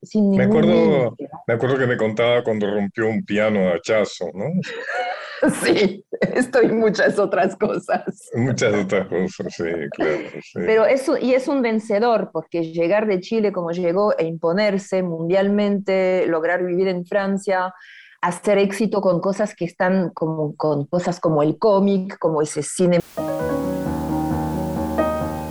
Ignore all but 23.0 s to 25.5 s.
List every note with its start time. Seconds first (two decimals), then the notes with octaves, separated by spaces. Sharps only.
23.17 D#3 D#5
23.28 C#5
23.39 D#2 B4
23.49 C#4 C#5
23.64 F#3
23.86 D#2
24.09 D#3
24.31 D#2
24.54 F#3
24.76 D#2
24.98 D#3 D#4 D#5
25.21 D#2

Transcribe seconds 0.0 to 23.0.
Sin me, acuerdo, me acuerdo que me contaba cuando rompió un piano a hachazo, ¿no? Sí, esto y muchas otras cosas. Muchas otras cosas, sí, claro. Pero eso, y es un vencedor, porque llegar de Chile como llegó e imponerse mundialmente, lograr vivir en Francia, hacer éxito con cosas que están como con cosas como el cómic, como ese cine